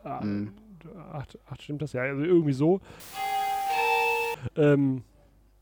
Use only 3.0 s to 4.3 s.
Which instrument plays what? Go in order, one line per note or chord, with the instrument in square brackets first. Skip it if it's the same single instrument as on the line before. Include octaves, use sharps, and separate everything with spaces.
[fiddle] G#4 [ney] G5
[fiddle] A#4 A5